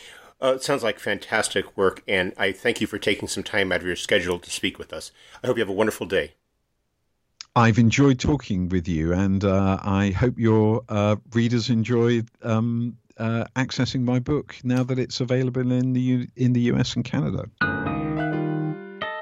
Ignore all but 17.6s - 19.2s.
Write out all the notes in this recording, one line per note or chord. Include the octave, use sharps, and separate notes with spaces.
G1 F#2 A2 D#6 F#6
C#2 D#3 D#6
E5 F5 F#6
G3 F4
A4 D#5